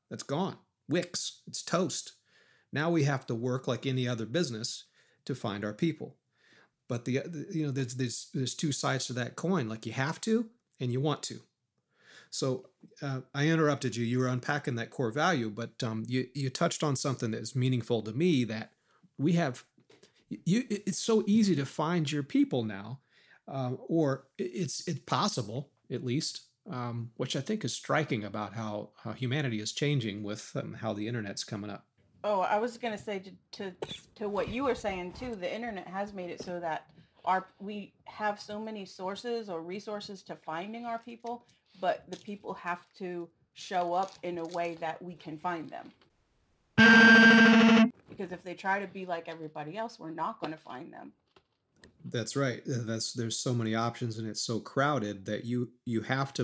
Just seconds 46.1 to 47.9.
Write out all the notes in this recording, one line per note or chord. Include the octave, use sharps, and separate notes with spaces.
A3 A#3 G6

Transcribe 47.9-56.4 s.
Because if they try to be like everybody else, we're not going to find them. That's right. Uh, that's there's so many options and it's so crowded that you you have to